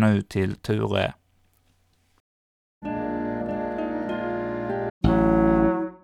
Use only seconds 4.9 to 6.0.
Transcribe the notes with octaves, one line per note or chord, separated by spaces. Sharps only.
A1 F#3 E4